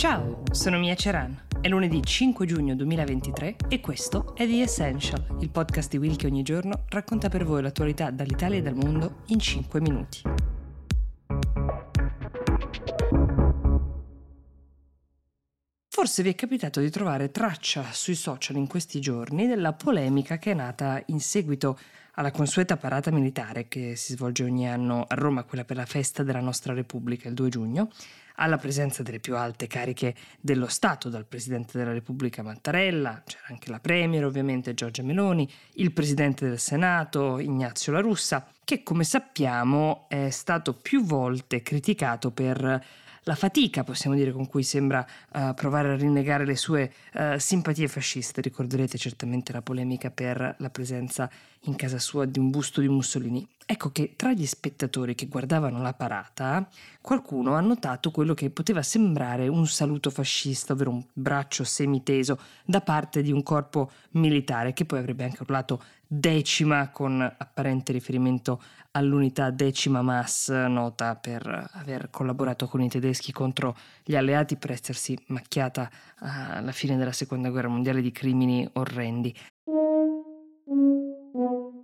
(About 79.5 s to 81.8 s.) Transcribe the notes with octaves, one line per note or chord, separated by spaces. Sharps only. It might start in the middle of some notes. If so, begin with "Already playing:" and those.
D#4
C#4
B3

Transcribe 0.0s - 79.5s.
Ciao, sono Mia Ceran. È lunedì 5 giugno 2023 e questo è The Essential, il podcast di Will che ogni giorno racconta per voi l'attualità dall'Italia e dal mondo in 5 minuti. Forse vi è capitato di trovare traccia sui social in questi giorni della polemica che è nata in seguito alla consueta parata militare che si svolge ogni anno a Roma, quella per la festa della nostra Repubblica il 2 giugno, alla presenza delle più alte cariche dello Stato, dal Presidente della Repubblica Mattarella, c'era anche la Premier ovviamente Giorgia Meloni, il Presidente del Senato Ignazio La Russa, che come sappiamo è stato più volte criticato per la fatica, possiamo dire, con cui sembra uh, provare a rinnegare le sue uh, simpatie fasciste. Ricorderete certamente la polemica per la presenza in casa sua di un busto di Mussolini. Ecco che tra gli spettatori che guardavano la parata, qualcuno ha notato quello che poteva sembrare un saluto fascista, ovvero un braccio semiteso da parte di un corpo militare che poi avrebbe anche urlato decima con apparente riferimento all'unità decima mass nota per aver collaborato con i tedeschi contro gli alleati per essersi macchiata alla fine della seconda guerra mondiale di crimini orrendi.